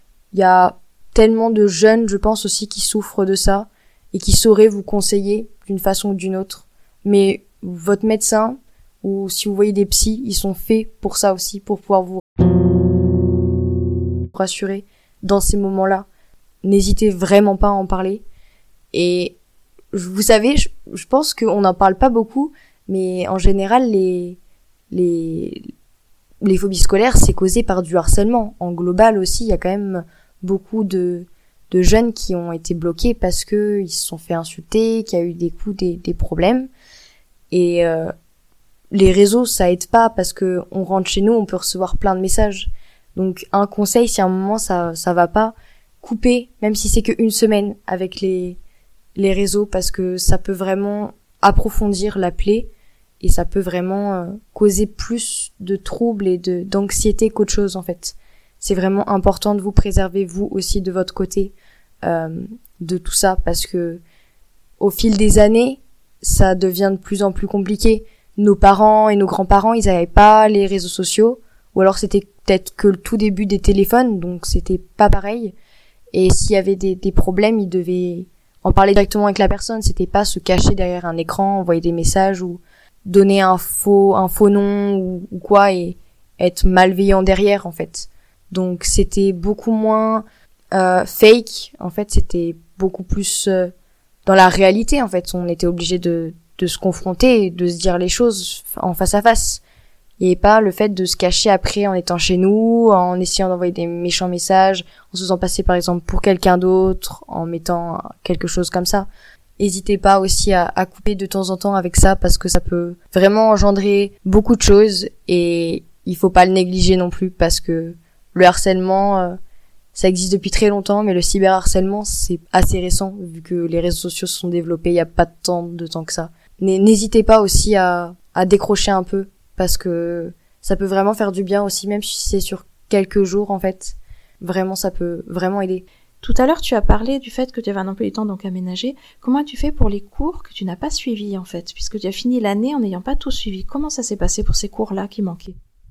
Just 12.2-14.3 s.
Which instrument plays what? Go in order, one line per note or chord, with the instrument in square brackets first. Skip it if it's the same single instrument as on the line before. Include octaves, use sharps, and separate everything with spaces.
[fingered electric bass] F2 B2 F3 F#3